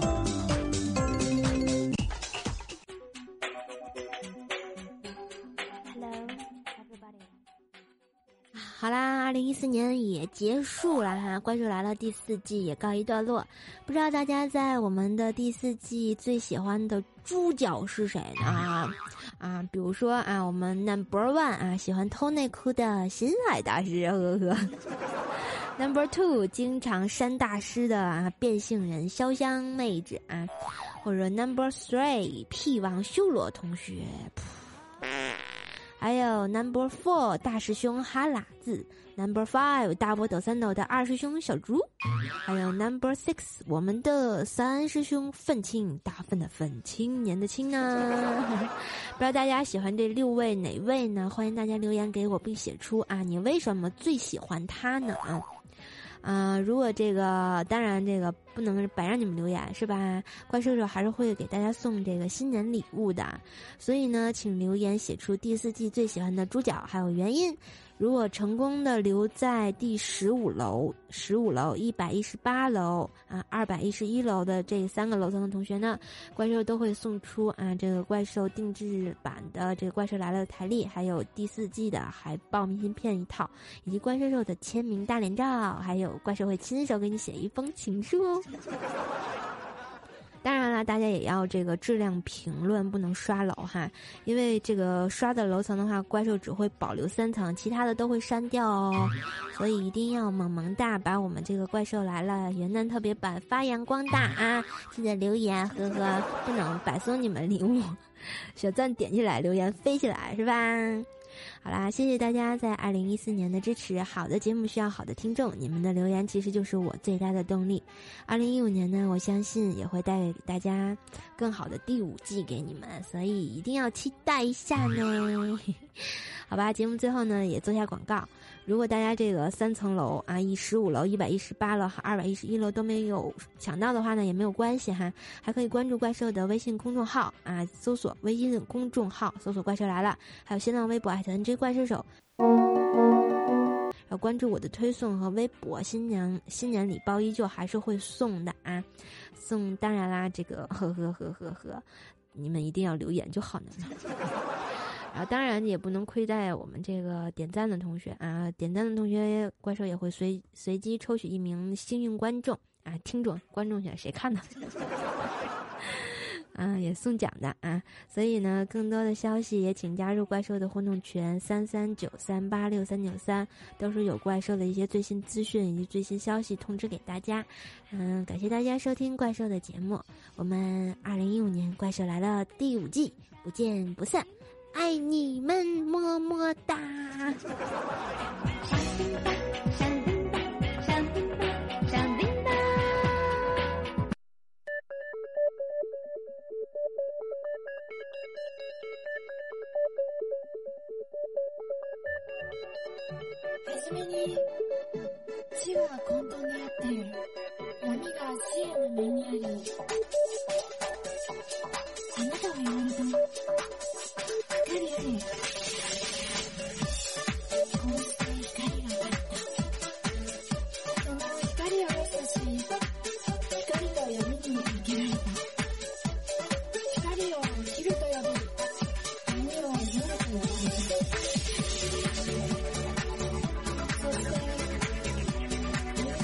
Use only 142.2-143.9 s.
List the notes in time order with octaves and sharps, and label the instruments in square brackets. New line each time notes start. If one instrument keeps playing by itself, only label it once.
[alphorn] A#3 [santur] F#4
[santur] F#4
D4
[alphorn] A#3 [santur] D4
[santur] F#4
D4
[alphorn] B3 [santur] D4
[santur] D4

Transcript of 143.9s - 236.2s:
要关注我的推送和微博，新娘新年礼包依旧还是会送的啊，送当然啦，这个呵呵呵呵呵，你们一定要留言就好了。啊，当然也不能亏待我们这个点赞的同学啊！点赞的同学，怪兽也会随随机抽取一名幸运观众啊，听众、观众选谁看呢？啊，也送奖的啊！所以呢，更多的消息也请加入怪兽的互动群三三九三八六三九三，都是有怪兽的一些最新资讯以及最新消息通知给大家。嗯，感谢大家收听怪兽的节目，我们二零一五年怪兽来了第五季，不见不散。爱你们，么么哒！初めに地は混沌にあって闇が視野の目にあり